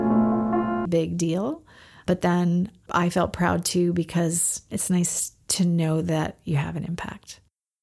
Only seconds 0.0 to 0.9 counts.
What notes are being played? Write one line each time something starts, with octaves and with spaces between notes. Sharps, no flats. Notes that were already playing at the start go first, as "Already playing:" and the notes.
Already playing: B2 A3 C#4 F4
A3
F4
F4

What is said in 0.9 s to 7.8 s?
big deal But then I felt proud too because it's nice to know that you have an impact.